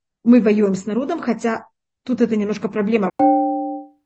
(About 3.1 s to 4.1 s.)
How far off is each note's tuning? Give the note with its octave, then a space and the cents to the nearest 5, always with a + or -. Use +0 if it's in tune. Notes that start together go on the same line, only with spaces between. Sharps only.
D4 +0 C#5 -40 G5 +0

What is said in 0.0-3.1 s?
мы воюем с народом, хотя тут это немножко проблема.